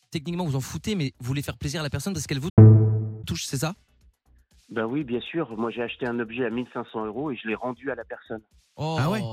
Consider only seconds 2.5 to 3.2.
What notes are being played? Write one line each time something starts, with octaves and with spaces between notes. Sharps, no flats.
A2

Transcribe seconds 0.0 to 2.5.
techniquement, vous en foutez, mais vous voulez faire plaisir à la personne parce qu'elle vous